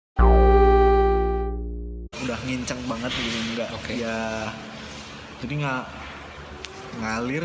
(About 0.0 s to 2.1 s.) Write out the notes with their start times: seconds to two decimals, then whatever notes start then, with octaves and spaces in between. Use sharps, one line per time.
0.19 A#1 G4